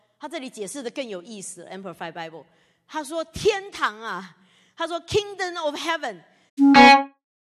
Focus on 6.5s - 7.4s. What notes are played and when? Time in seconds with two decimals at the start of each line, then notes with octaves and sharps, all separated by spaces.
6.59 C#4
6.76 B3 C#4